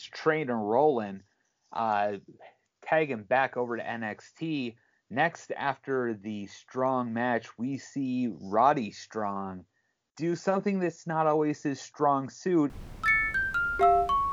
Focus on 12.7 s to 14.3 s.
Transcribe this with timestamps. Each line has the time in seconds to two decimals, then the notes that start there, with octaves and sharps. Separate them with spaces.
13.04 E6 A6 C#7
13.34 G6
13.54 F6
13.79 G4 F5 E6
14.09 C#6